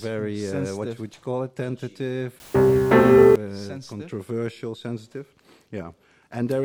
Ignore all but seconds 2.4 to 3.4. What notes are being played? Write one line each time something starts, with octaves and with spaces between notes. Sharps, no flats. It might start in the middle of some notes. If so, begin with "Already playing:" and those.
C2 G4
B2 A3 C4
G4
A4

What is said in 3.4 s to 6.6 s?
uh, Sensitive. controversial, sensitive. Yeah, and there